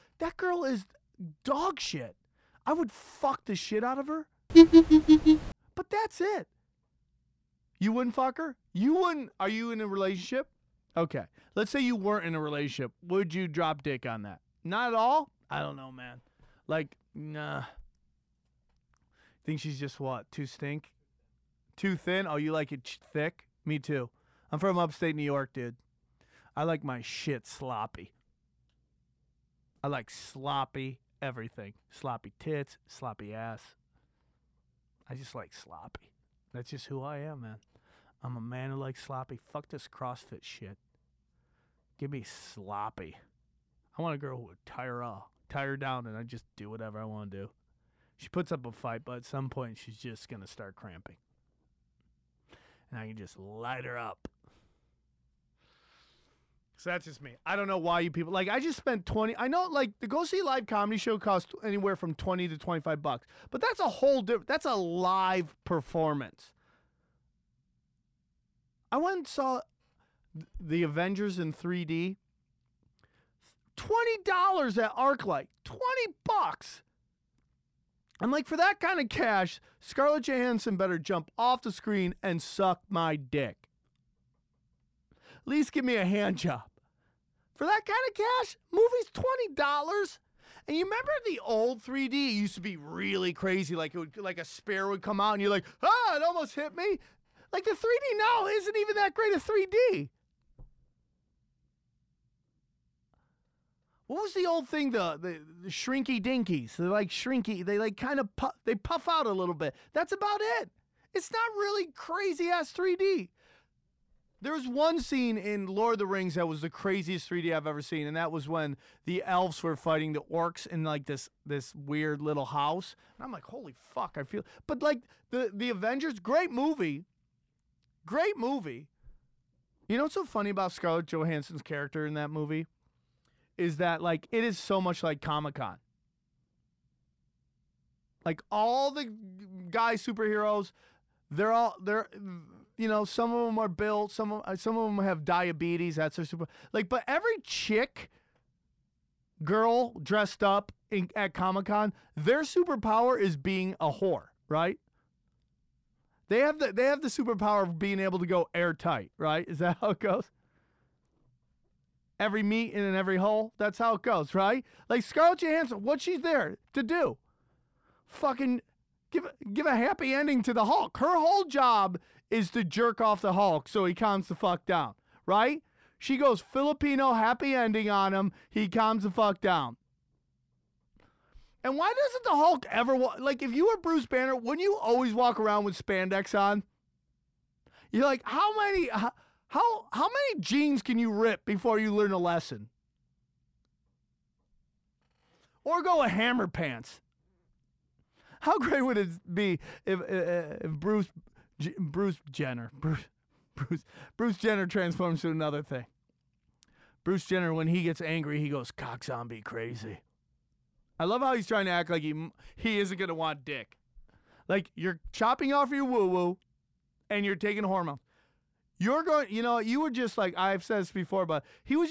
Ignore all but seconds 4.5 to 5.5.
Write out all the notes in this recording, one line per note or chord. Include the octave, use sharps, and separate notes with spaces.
E4
E4
D#4
D#4
D#4